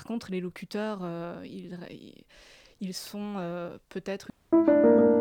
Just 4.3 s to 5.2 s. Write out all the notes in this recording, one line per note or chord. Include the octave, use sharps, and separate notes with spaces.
E4
D4
A#3
A#3